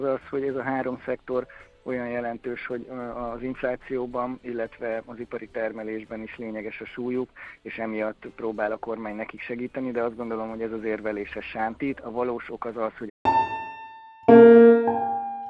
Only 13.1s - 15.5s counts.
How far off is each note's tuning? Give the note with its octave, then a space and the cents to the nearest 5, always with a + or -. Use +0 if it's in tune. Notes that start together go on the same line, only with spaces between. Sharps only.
A5 +20
A#3 -5
G5 +35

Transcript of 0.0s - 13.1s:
az, hogy ez a három szektor olyan jelentős, hogy az inflációban, illetve az ipari termelésben is lényeges a súlyuk, és emiatt próbál a kormány nekik segíteni, de azt gondolom, hogy ez az érvelése sántít. A valós ok az az, hogy